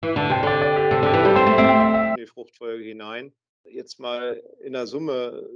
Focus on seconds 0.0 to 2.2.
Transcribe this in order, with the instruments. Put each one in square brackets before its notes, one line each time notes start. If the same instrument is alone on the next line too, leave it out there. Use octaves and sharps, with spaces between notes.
[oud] E3
[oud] D3 [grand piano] A5
[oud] C3 [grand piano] G5
[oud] D3 [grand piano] D5
[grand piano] D5
G4
[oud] C3 [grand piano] A4
[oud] D3 [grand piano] G4
[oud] E3
[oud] G3 [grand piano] A4
[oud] C4 [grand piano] C5
[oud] A3
[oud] C4 [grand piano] E5
[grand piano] G5
E5
E5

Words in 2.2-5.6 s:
die Fruchtfolge hinein. Jetzt mal in der Summe